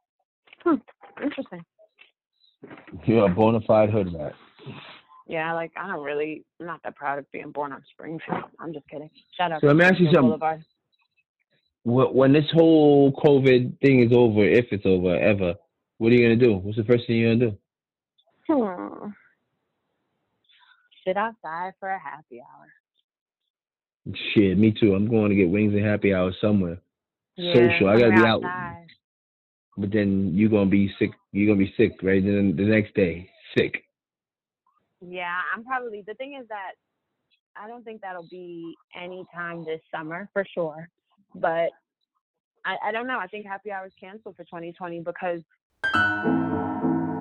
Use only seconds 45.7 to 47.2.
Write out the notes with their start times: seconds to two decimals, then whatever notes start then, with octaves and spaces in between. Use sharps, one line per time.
45.84 G6
45.94 G#2 E6 F#6
46.23 E3 A3 C4
46.53 G#2
46.82 E3 A3 C4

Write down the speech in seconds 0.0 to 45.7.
Hmm. Interesting. You're a bona fide hood rat. Yeah, like I don't really, I'm not that proud of being born on Springfield. I'm just kidding. Shout out So let me ask you something. Boulevard. When this whole COVID thing is over, if it's over ever, what are you gonna do? What's the first thing you're gonna do? Hmm. Sit outside for a happy hour. Shit, me too. I'm going to get wings and happy hour somewhere. Yeah, social. I gotta be somewhere out. But then you're gonna be sick. You're gonna be sick, right? Then the next day, sick. Yeah, I'm probably the thing is that I don't think that'll be any time this summer for sure. But I, I don't know. I think happy hours canceled for 2020 because